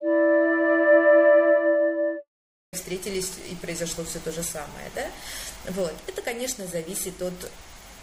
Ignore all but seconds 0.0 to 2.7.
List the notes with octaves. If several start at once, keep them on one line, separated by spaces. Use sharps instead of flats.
E4 D5